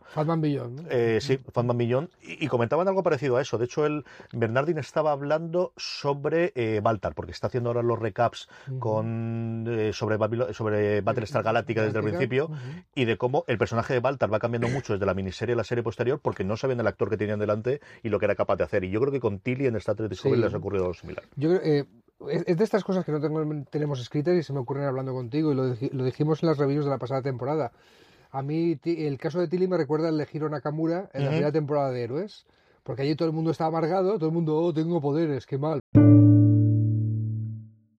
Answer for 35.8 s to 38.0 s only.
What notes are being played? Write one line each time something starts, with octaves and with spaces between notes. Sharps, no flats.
A2 D4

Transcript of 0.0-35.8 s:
Fatman Billón. ¿no? Eh, sí, Fatman Billón. Y, y, comentaban algo parecido a eso. De hecho, el Bernardin estaba hablando sobre eh, Baltar, porque está haciendo ahora los recaps uh -huh. con eh, sobre, Babilo, sobre Battlestar Galáctica desde el principio uh -huh. y de cómo el personaje de Baltar va cambiando mucho desde la miniserie a la serie posterior porque no sabían el actor que tenían delante y lo que era capaz de hacer. Y yo creo que con Tilly en Star Trek Discovery sí. les ha ocurrido algo similar. Yo creo, eh, es de estas cosas que no tengo, tenemos escritas y se me ocurren hablando contigo y lo, lo dijimos en las reviews de la pasada temporada. A mí el caso de Tilly me recuerda al de Hiro Nakamura en uh -huh. la primera temporada de Héroes porque allí todo el mundo estaba amargado, todo el mundo, oh, tengo poderes, qué mal,